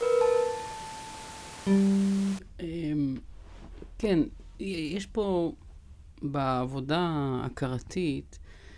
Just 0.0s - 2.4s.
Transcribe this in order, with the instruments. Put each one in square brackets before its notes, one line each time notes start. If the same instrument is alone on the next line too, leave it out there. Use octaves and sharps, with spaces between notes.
[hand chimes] A#4 B4
A5
[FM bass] G3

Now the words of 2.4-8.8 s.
אמ, כן, יש פה בעבודה ההכרתית,